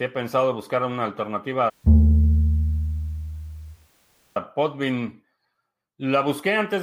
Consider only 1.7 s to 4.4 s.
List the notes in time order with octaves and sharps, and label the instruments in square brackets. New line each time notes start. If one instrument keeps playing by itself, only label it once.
[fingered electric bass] D#2 A3